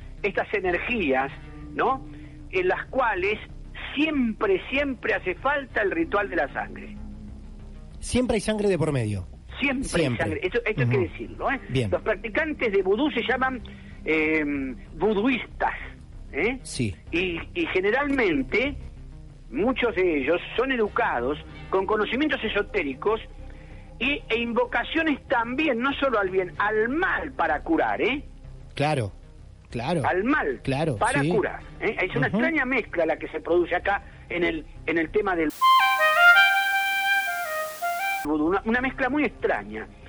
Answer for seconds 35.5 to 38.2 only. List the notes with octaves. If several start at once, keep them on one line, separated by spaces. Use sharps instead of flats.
C6
G5
D#5
F5
G5
G5
G5
F5
D#5
F5
G5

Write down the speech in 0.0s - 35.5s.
estas energías, ¿no? En las cuales siempre, siempre hace falta el ritual de la sangre. Siempre hay sangre de por medio. Siempre, Siempre. hay sangre. Esto, esto hay que decirlo, ¿eh? Bien. Los practicantes de vudú se llaman eh, vuduistas, ¿eh? Sí. Y, y generalmente muchos de ellos son educados con conocimientos esotéricos y, e invocaciones también, no solo al bien, al mal para curar, ¿eh? Claro. Claro. al mal Claro, para sí. curar. ¿eh? Es una extraña mezcla la que se produce acá en el en el tema del